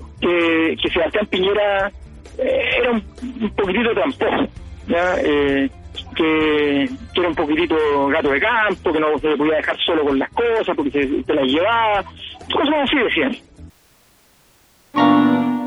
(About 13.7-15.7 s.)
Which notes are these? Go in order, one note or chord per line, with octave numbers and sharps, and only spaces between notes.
A#2 E3 B3 D4 F5 A#5 C#6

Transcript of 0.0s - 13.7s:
que, Sebastián Piñera eh, era un, un poquitito tramposo. Eh, que, que, era un poquitito gato de campo, que no se podía dejar solo con las cosas porque se, se las llevaba, cosas así decían.